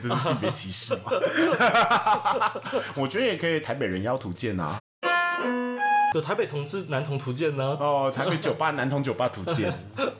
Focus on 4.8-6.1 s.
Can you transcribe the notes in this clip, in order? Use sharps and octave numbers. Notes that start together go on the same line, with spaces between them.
F4
B3
G#5